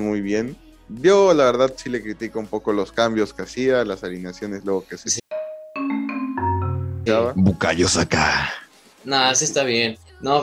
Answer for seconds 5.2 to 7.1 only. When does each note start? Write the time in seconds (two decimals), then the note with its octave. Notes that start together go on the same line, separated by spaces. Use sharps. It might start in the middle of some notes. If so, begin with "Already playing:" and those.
5.31 D#5
5.76 C#4
5.90 A3
6.09 C4
6.38 F#2
6.62 C3